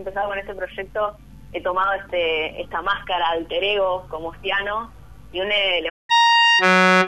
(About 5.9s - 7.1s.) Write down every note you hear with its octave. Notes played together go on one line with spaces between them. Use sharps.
A#5
F#3